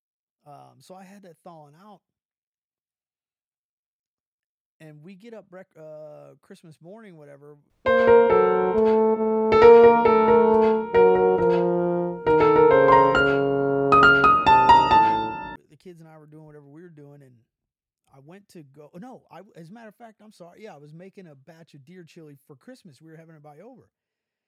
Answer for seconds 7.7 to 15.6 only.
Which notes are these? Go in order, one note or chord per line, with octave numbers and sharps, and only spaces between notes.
A#3 C5
A#4
F#3 A4
A3
A3
A4
A#3 A#4
A#4
A3 A4
A#4
F#3 A#4
A#4
F3 A#4
D#3 A#4
A4
A#4
C#3 C5
C6
A#5
C#3 F6
D#6
F6
D#6
C3 A5
A#5
A2 A5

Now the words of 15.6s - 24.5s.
The kids and I were doing whatever we were doing, and I went to go. No, I as a matter of fact, I'm sorry. Yeah, I was making a batch of deer chili for Christmas. We were having by over,